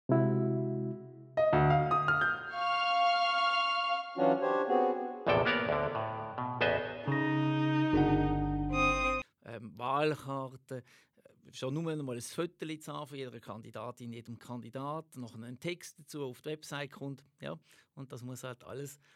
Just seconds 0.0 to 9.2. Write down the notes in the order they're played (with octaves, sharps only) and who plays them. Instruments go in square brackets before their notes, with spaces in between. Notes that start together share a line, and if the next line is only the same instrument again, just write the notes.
[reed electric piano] C3 G#3 E4 F#4
[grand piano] D#5
D2
F5
D#6
F6
G6
[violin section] F5 C#6 F6
[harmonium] E3 F#3 C#4 D4 F4 F#4
D4 G4 C5 C#5
B3 C4 F#4 G#4
[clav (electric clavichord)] A#1 E2 A2 C3 A4 G5
A#3 B3 A#4 C#5 D5
D2 D3
A2
B2
A1 E2 B3 C5 D#5 E5
[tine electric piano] C#3 A#6 [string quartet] D#4
[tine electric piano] G1 D4 F#5
[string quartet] C4 D#6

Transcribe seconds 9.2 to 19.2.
ähm, Wahlkarten, äh, schon nur mal ein Foto zu von jeder Kandidatin, jedem Kandidat, noch einen Text dazu auf die Website kommt. Ja, und das muss halt alles